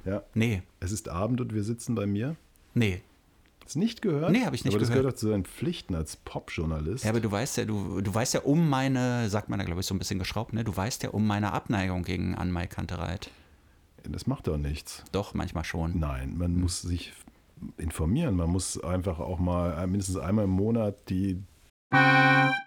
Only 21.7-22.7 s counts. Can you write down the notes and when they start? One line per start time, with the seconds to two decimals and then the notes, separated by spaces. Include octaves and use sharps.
21.93 C#3 C4 F#4 G5